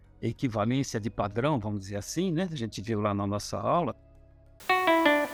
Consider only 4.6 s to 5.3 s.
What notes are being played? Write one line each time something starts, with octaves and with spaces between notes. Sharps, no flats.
F#4
E4
D4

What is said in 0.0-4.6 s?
equivalência de padrão, vamos dizer assim, né? A gente viu lá na nossa aula.